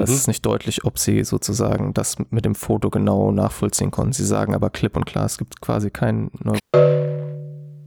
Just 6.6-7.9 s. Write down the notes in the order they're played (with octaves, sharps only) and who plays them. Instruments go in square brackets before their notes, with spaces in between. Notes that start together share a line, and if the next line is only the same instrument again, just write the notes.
[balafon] D3 F#4 B4 D5 D#5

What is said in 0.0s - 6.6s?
es ist nicht deutlich, ob sie sozusagen das mit dem Foto genau nachvollziehen konnten. Sie sagen aber klipp und klar, es gibt quasi kein Neuron.